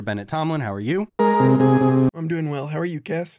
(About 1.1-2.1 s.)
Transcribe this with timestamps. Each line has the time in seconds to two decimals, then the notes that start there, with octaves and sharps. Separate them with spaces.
1.19 G#3 A#4
1.40 C3
1.60 C3 G#4
1.81 C3